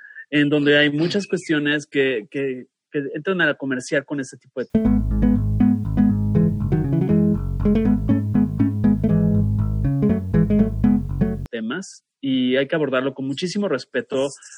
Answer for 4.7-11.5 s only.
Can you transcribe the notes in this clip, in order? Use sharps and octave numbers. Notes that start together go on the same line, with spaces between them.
A3
G#1 G#3 B3
G#2
G#3 B3
G#1
G#2 G#3 B3
G#1
G#3 B3
G#2
F#1 E3 G#3
F#1
D#3 F#3
C#3
E3
F#3
F#2 E3 G#3
F#1
F#1
G#3
A3
G#1 G#3 B3
G#2 A3 C#4
G#1 G#3 B3
G#2 A3 C#4
G#1 G#3 B3
A3
G#2 E3 G#3
G#1
G#1
C#3
G#3
F#2 F#3 A3
G#1 E3 G#3
G#3
G#1 F#3 A3
F#1 G#3 B3
F#1
F#3 A3